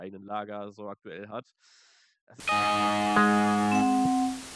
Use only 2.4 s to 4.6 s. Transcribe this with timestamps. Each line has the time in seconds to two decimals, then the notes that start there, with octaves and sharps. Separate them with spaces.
2.49 G#2 D#5 G#5
3.16 G#3
3.72 C4 F#5